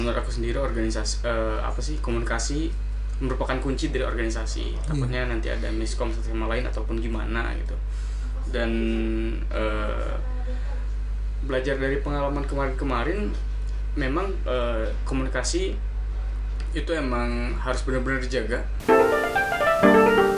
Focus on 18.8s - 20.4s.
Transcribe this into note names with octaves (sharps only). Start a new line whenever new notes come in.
C4 E4 G4 A4
A#4
D5
F5
G5
F5
D5
E5
G3 A#3 D4 D5
A4
A#4
G4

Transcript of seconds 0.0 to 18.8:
menurut aku sendiri organisasi eh, apa sih komunikasi merupakan kunci dari organisasi. Takutnya nanti ada miskom satu sama lain ataupun gimana gitu. Dan eh, belajar dari pengalaman kemarin-kemarin, memang eh, komunikasi itu emang harus benar-benar dijaga